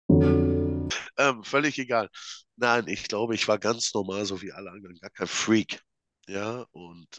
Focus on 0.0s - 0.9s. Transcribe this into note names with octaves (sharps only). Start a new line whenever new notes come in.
F2 D3 F#3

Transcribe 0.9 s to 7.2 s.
Ähm, völlig egal. Nein, ich glaube, ich war ganz normal, so wie alle anderen, gar kein Freak. Ja, und.